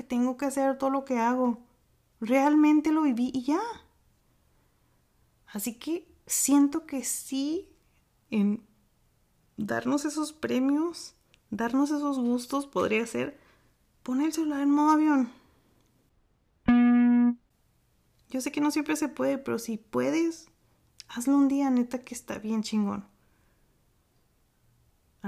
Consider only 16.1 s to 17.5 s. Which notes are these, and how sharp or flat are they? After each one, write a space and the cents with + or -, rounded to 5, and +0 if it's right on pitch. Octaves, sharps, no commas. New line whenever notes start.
B3 -40